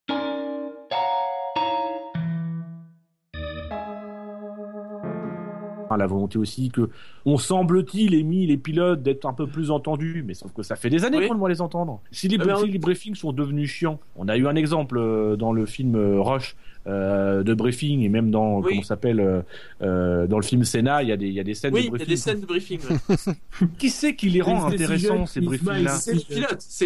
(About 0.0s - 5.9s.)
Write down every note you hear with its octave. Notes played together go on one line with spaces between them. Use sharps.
C#4 D#4 A#4 D5 G#5 C6
C#5 F5 F#5 A5 A#5
D#4 E4 C#5 F5 A#5
E3
D#2 D5 D#6
G#3 E5 G#5
F3 A3
F3